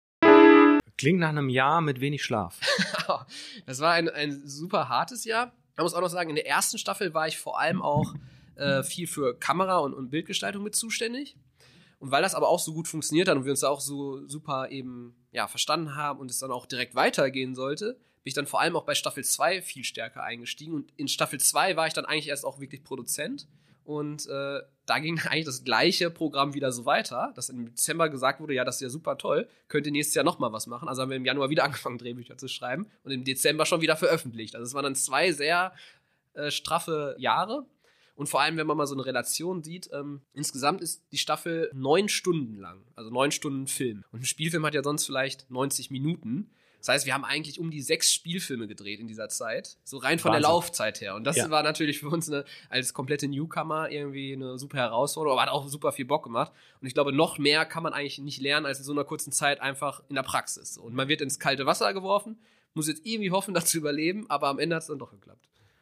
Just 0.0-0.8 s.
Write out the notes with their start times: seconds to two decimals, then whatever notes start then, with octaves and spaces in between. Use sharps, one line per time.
0.22 E4
0.25 G#4
0.28 D4